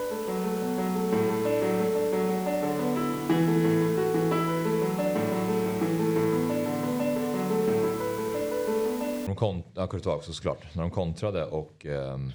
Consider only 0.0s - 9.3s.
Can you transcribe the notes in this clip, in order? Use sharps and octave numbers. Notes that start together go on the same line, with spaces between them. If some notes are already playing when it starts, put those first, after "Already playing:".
Already playing: D4 B4
A3
F#3
A3
B2
F#3
A3
A2
A3
D4
F#3
A3
D4
F#3
F#3
D4
D3
B3
E4
B2
E3
A3
A2
A3
F#4
E3
E4
B4
A3
F#3
D4
A2
F#3
A3
A2
E3
A3
A2
B3
D4
D3
B3
D4
D3
F#3
A3
A2
E4
B4
A3
D4
B4
A3
B3
D4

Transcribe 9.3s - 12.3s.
de kon, ja, Courtois också såklart. När de kontrade och eh,